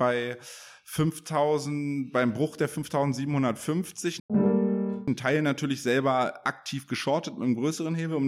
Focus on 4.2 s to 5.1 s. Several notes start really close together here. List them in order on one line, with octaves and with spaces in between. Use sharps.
G#3 G3 A4 A#3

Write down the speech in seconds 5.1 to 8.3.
ein Teil natürlich selber aktiv geschortet mit einem größeren Hebel, um